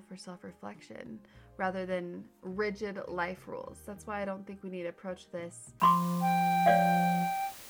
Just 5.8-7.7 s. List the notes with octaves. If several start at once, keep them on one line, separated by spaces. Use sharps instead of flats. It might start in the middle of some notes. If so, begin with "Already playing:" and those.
F3 B5 C6 D6
G5
C#5 D5 F5